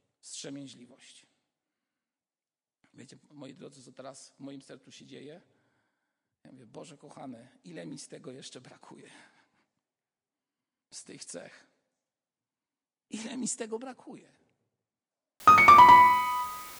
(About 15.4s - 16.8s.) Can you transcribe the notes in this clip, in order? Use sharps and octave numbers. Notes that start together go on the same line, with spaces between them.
D#6
C#7
D6
B5
B5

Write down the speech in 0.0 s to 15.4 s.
wstrzemięźliwość. Wiecie, moi drodzy, co teraz w moim sercu się dzieje? Ja mówię, Boże kochany, ile mi z tego jeszcze brakuje? Z tych cech. Ile mi z tego brakuje?